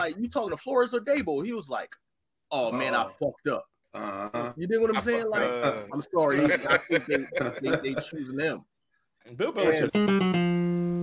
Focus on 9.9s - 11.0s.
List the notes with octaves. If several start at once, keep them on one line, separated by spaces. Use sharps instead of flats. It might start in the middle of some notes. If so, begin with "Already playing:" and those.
G#3
G3
F#3
F3